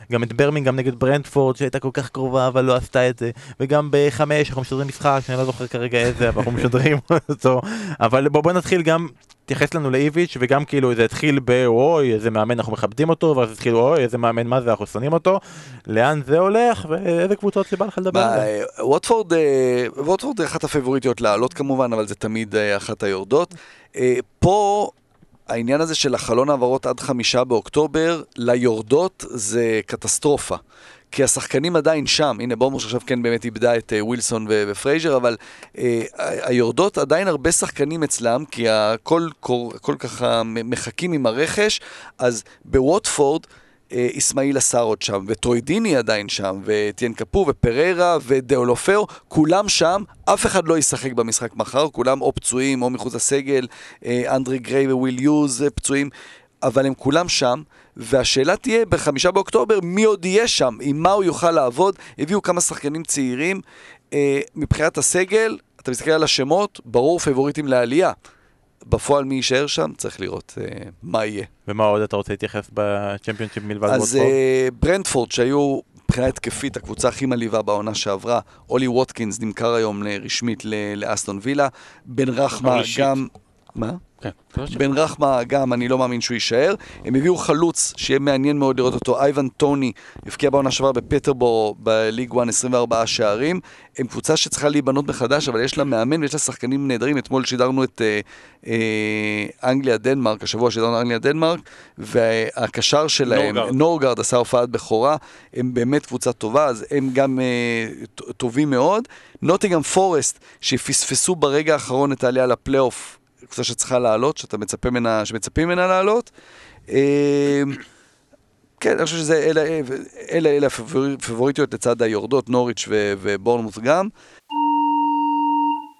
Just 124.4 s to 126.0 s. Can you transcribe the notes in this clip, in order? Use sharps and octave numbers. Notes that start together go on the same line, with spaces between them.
D4 A#5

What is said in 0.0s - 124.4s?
גם את ברמינגהם נגד ברנדפורד שהייתה כל כך קרובה אבל לא עשתה את זה, וגם בחמש אנחנו משדרים משחק שאני לא זוכר כרגע איזה, אבל אנחנו משדרים אותו, אבל בוא, בוא נתחיל גם, תתייחס לנו לאיביץ' וגם כאילו זה התחיל באוי איזה מאמן אנחנו מכבדים אותו, ואז התחילו אוי איזה מאמן מה זה אנחנו שונאים אותו, לאן זה הולך ואיזה קבוצות שבא לך לדבר מה, על זה. אה, ווטפורד, אה, ווטפורד אחת הפייבוריטיות לעלות כמובן, אבל זה תמיד אה, אחת היורדות. אה, פה העניין הזה של החלון העברות עד חמישה באוקטובר, ליורדות זה קטסטרופה. כי השחקנים עדיין שם, הנה בורנמות' עכשיו כן באמת איבדה את אה, ווילסון ופרייזר, אבל אה, היורדות עדיין הרבה שחקנים אצלם, כי הכל קור- הכל ככה מחכים עם הרכש, אז בווטפורד אה, איסמעילה סאר עוד שם, וטרוי דיני עדיין שם, ואטיאן קפואה, ופריירה, ודאולופאו, כולם שם, אף אחד לא ישחק במשחק מחר, כולם או פצועים או מחוץ לסגל, אה, אנדרי גריי וויל יוז פצועים, אבל הם כולם שם, והשאלה תהיה בחמישה באוקטובר, מי עוד יהיה שם, עם מה הוא יוכל לעבוד, הביאו כמה שחקנים צעירים, אה, מבחינת הסגל, אתה מסתכל על השמות, ברור פייבוריטים לעלייה. בפועל מי יישאר שם, צריך לראות אה, מה יהיה. ומה עוד אתה רוצה להתייחס בצ'מפיונשיפ מלבד אז ווטפורד? אה, ברנטפורד, שהיו מבחינה התקפית הקבוצה הכי מלהיבה בעונה שעברה, אולי ווטקינס נמכר היום ל- רשמית ל- לאסטון וילה, בן רחמה. גם... מה? כן. בן רחמה גם, אני לא מאמין שהוא יישאר. הם הביאו חלוץ, שיהיה מעניין מאוד לראות אותו, אייבן טוני, הבקיע בעונה שעברה בפטרבורו, בליג 1 24 שערים. הם קבוצה שצריכה להיבנות מחדש, אבל יש לה מאמן ויש לה שחקנים נהדרים. אתמול שידרנו את אה, אה, אנגליה-דנמרק, השבוע שידרנו אנגליה-דנמרק, והקשר שלהם, נורגרד. נורגרד עשה הופעת בכורה, הם באמת קבוצה טובה, אז הם גם אה, טובים מאוד. נוטיגאם פורסט, שפספסו ברגע האחרון את העלייה לפלייאוף, קבוצה שצריכה לעלות, שאתה מצפה ממנה, שמצפים ממנה לעלות. אה, כן, אני חושב שזה, אלה, אלה, אלה הפבוריטיות לצד היורדות, נוריץ' ו- ובורנמוט גם.